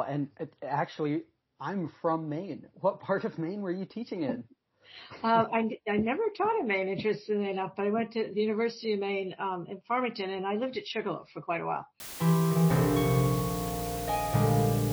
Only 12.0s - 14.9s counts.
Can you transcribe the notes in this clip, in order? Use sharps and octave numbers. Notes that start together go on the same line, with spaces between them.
E3 E4 G4 C6
D#3 E3
F1 A#1 C3 C4
C#6
D#5 G#5 D7
A#2 D3 G3 G#3